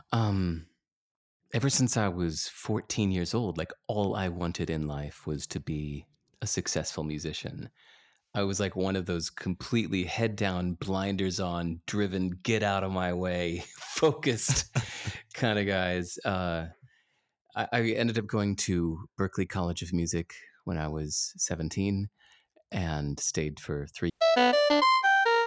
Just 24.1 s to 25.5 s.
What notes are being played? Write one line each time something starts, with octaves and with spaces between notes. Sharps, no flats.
E5
B3
D5
D4
C6
G5
A#4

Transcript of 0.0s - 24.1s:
Um, ever since I was 14 years old, like all I wanted in life was to be a successful musician. I was like one of those completely head down, blinders on, driven, get out of my way, focused kind of guys. Uh, I, I, ended up going to Berklee College of Music when I was 17 and stayed for three